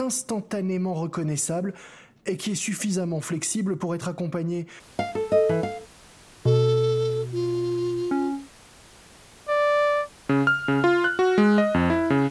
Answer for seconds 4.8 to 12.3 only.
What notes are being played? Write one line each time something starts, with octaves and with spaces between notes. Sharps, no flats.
F5
A4
D#5
E3
F5
B2 A4
F4
C#4
D5
C#3
F6
C#3
F4
F#6
F#4
G#3
D#5
F2
E4
C#3